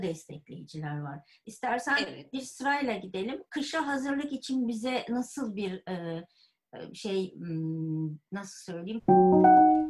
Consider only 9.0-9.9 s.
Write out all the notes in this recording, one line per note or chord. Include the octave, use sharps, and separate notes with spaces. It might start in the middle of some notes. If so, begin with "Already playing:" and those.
F#3 G5
D#4
F#5
D#4